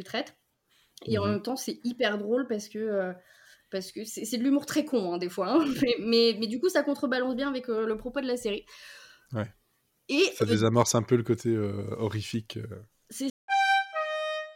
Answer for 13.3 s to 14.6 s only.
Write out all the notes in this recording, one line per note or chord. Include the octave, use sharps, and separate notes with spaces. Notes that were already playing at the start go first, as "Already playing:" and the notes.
G5
D#5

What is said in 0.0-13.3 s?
traite, et en Mhm. même temps, c'est hyper drôle parce que parce que c'est c'est de l'humour très con, hein, des fois. hein. Mais, mais, mais du coup, ça contrebalance bien avec euh, le propos de la série. Ouais. Et Ça euh, désamorce un peu le côté euh, horrifique. euh. c'est